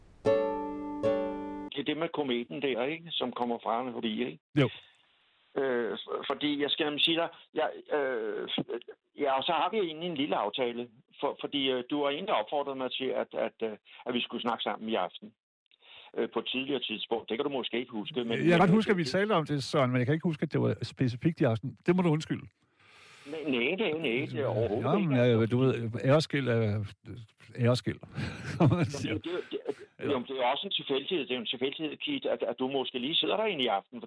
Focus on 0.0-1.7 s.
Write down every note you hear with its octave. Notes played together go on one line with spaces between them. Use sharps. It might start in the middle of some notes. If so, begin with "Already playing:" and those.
G3 D4 A4 C#5
G3 D4 A4 C#5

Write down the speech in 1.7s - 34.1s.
Det er det med kometen der, ikke? som kommer fra forbi. Ikke? Jo. Øh, fordi jeg skal sige dig, jeg, øh, ja, og så har vi egentlig en lille aftale, for, fordi øh, du har egentlig opfordret mig til, at, at, at, at vi skulle snakke sammen i aften øh, på et tidligere tidspunkt. Det kan du måske ikke huske. Men, jeg kan godt huske, at vi talte om det, Søren, men jeg kan ikke huske, at det var specifikt i aften. Det må du undskylde. Nej, det er nej, det er overhovedet ja, men, ikke. Ja, du ved, æreskil er æreskil, som man siger. Det, det, jo, det er også en tilfældighed. Det er en tilfældighed, Kit, at, at du måske lige sidder derinde i aften, for